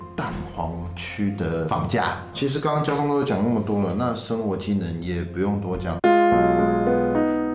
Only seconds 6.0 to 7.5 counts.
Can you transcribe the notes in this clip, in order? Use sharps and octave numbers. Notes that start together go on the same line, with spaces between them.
G#3 F4
B1
G#3
B3
D#4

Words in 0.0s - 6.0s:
蛋黄区的房价，其实刚刚交通都讲那么多了，那生活机能也不用多讲。